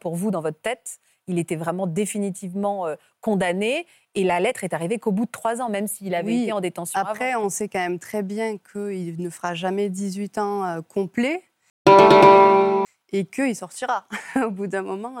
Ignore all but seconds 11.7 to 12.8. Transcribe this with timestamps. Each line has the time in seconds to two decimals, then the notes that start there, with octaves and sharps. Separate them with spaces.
11.87 G3
11.99 A3
12.10 G3
12.22 G3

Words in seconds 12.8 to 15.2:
et qu'il sortira au bout d'un moment.